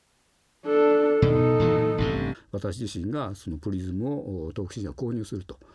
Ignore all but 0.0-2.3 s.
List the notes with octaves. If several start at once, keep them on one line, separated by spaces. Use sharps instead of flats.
D4 A4
B2 D#4 A4
A#2 E3 F#3
A1 G2 C3